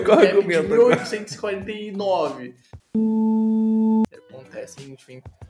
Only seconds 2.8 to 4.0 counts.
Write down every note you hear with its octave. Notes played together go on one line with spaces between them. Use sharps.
A3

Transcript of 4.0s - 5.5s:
Acontece, enfim.